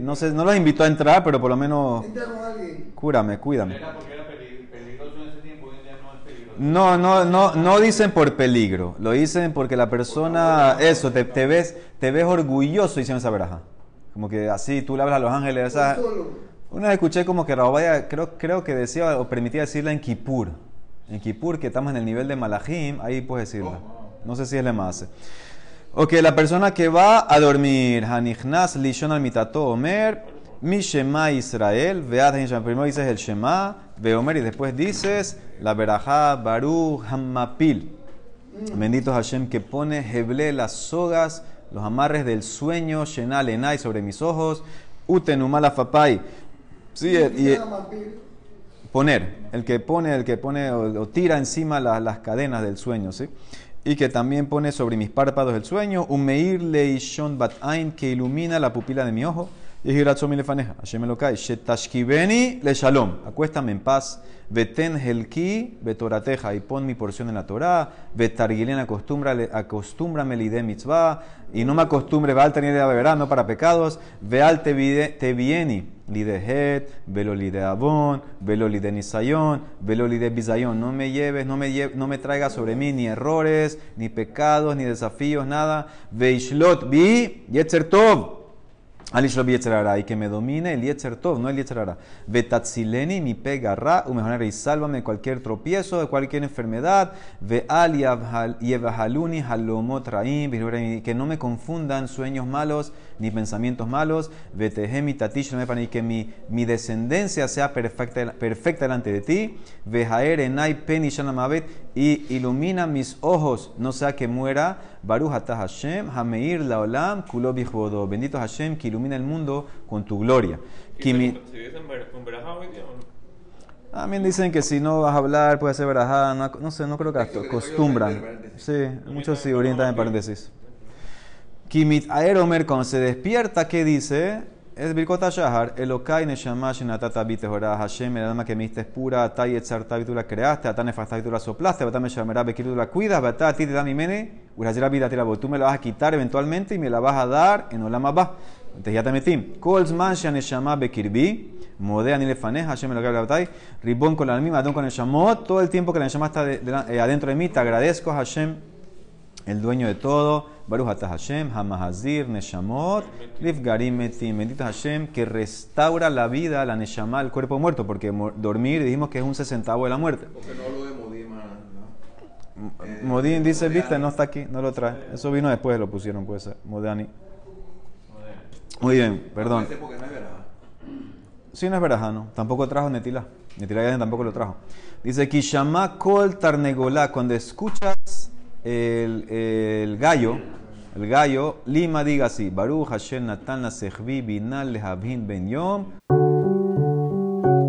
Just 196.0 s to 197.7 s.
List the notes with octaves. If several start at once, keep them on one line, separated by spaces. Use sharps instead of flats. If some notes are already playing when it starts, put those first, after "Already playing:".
D3 F#4 F#5
G3
D3
G3
C#3 F#4 F#5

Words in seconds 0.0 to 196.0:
no sé, no los invitó a entrar, pero por lo menos, cúrame, cuídame. Era porque era peli- peligroso en ese tiempo, hoy en día no. No, no, no, dicen por peligro, lo dicen porque la persona, eso, te, te ves, te ves orgulloso diciendo esa veraja. Como que así tú le hablas a los ángeles, esa. Una vez escuché como que Rabaya, creo, creo que decía o permitía decirla en Kippur. En Kippur, que estamos en el nivel de Malachim, ahí puedes decirla. No sé si es le más. Ok, la persona que va a dormir, Hanichnas Lishon al Mitato Omer, Mi Shema Israel, Vead Hashem. Primero dices el Shema, ve Omer, y después dices la Berajá Baruch Hammapil. Bendito Hashem que pone Heble las sogas, los amarres del sueño, Shenal Enai sobre mis ojos, Utenumala Fapai. Sí, y, y- poner, el que pone, el que pone o, o tira encima la- las cadenas del sueño, ¿sí? Y que también pone sobre mis párpados el sueño, un meir leishon bat ain que ilumina la pupila de mi ojo. Le shalom, acuéstame en paz, veten helki betorateja, y pon mi porción en la Torah, acostúmbrale, acostúmbrame lide mitzvah, y no me acostumbre, veal tener de verano para pecados, veal te vieni, lide het, velo lide abón, velo nisayon, velo lide bisayon, no me lleves, no me, lle- no me traigas sobre mí ni errores, ni pecados, ni desafíos, nada, veishlot bi yetzer tov, al Ishlop Yetzer Hara, y que me domine el Yetzer Tov, no el Yetzer Hara. Vetatzileni mi pega ra, y sálvame de cualquier tropiezo, de cualquier enfermedad. Ve al yevahaluni halomot raim, que no me confundan sueños malos ni pensamientos malos. Vetehemi tatish y que mi, mi descendencia sea perfecta, perfecta delante de ti. Vejaer enai pen ishanamavet, y ilumina mis ojos, no sea que muera. Baruch Hashem, hameir laolam, kulo bichbodo. Bendito Hashem, que ilumina el mundo con tu gloria. Kimi- ¿Se dicen ver- con verajá hoy día o no? también dicen que si no vas a hablar, puede ser verajá. No, no sé, no creo que acostumbran. Sí, muchos sí orientan en paréntesis. Kimit Aeromer, cuando se despierta, ¿qué dice? Es Birkota Shahar, Elokai Neshama Shenatata Bitehora Hashem, el alma que me diste es pura, Atai Etzartabi tú la creaste, Atane Fastabi tú la soplaste, Batame Shamerá Bekir tú la cuidas, Batá a ti te da mi mene, Urajera Vida Tirabo, tú me la vas a quitar eventualmente y me la vas a dar en Olama Shaneshama Bekirbi, Modea ni lefanej, Hashem me lo que habla Ribón con la misma, Adón con el Shamot, todo el tiempo que la Neshama está eh, adentro de mí, te agradezco Hashem el dueño de todo, Baruch Atah Hashem, Hamahazir, Neshamot, Rifgarim Metim, bendito Hashem, que restaura la vida, la Neshama, el cuerpo muerto, porque dormir dijimos que es un sesentavo de la muerte. Porque no lo de Modima, ¿no? Eh, dice, viste, no está aquí, no lo trae. Eso vino después, lo pusieron, puede ser, Modani. Muy bien, perdón. Ese porque no es verdad. Sí, no es verajano. Tampoco trajo Netila. Netila ya tampoco lo trajo. Dice, Kishama kol tarnegolá. Cuando escuchas el, el gallo, el gallo, Lima diga así, Baruch Hashem Natan la Sejvi Binal Lehabhin Ben Yom,